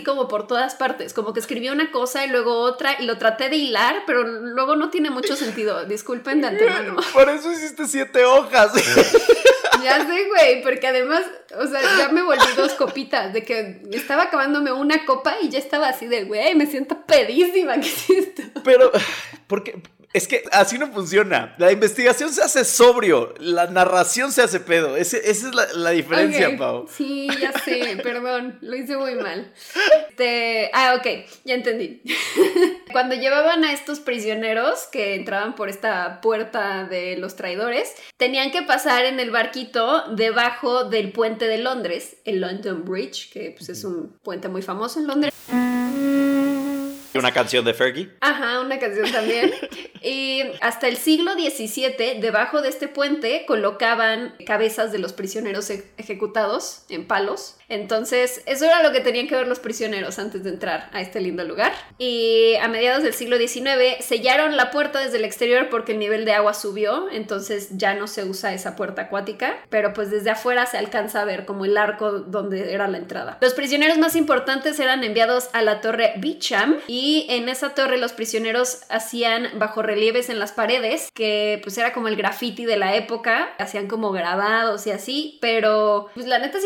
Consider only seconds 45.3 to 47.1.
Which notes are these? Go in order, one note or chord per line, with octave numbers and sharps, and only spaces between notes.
B3
C#4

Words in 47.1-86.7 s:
Y una canción de Fergie. Ajá, una canción también. Y hasta el siglo XVII, debajo de este puente, colocaban cabezas de los prisioneros e- ejecutados en palos. Entonces, eso era lo que tenían que ver los prisioneros antes de entrar a este lindo lugar. Y a mediados del siglo XIX, sellaron la puerta desde el exterior porque el nivel de agua subió. Entonces, ya no se usa esa puerta acuática. Pero pues desde afuera se alcanza a ver como el arco donde era la entrada. Los prisioneros más importantes eran enviados a la torre Beecham. Y en esa torre los prisioneros hacían bajorrelieves en las paredes, que pues era como el graffiti de la época, hacían como grabados y así, pero pues la neta sí